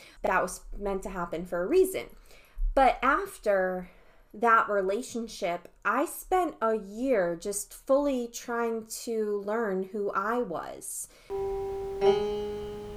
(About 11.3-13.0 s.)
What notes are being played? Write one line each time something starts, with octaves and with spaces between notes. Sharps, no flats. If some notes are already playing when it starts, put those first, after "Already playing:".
Already playing: G3
G3
G#3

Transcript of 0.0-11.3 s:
That was meant to happen for a reason. But after that relationship, I spent a year just fully trying to learn who I was